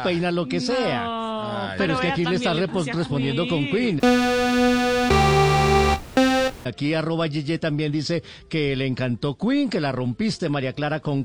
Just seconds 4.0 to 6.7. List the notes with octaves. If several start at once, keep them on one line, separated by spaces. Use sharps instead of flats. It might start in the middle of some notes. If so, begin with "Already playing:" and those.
B3
D2 G4
C4